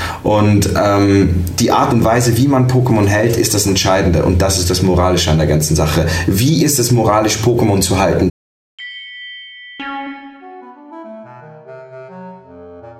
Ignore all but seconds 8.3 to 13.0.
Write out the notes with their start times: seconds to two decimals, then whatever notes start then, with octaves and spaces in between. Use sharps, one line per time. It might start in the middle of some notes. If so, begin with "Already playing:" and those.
8.79 B6 C#7 G7
9.80 C#4 A6 C#7
10.42 F#4
10.62 B3
10.76 D4
10.92 E4
11.04 A3
11.25 B2
11.42 D#3
11.66 C3
11.88 C3
12.10 F#3
12.40 F2
12.81 A#2